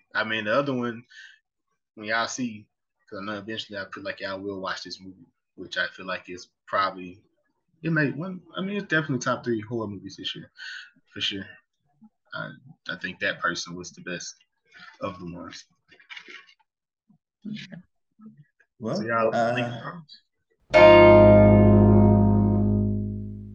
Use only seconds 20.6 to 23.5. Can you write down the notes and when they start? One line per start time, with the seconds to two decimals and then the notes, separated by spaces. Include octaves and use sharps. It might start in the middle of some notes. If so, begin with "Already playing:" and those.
20.74 G#1 F3 D#4 F4